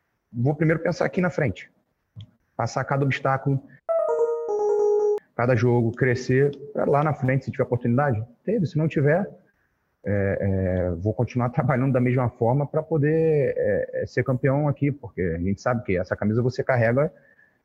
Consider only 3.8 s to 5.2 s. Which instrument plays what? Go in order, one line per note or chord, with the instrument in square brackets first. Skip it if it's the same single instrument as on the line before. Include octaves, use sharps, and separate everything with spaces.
[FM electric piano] E5
D#5
A#4
A#4
G#4
G#4
A#4
G#4
G#4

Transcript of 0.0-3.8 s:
vou primeiro pensar aqui na frente. Passar cada obstáculo,